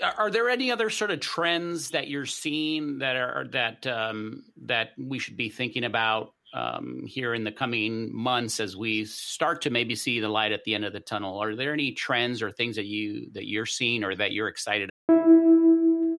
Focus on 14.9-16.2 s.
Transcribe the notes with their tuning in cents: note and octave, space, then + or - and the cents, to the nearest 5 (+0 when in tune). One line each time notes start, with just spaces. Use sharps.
E4 -5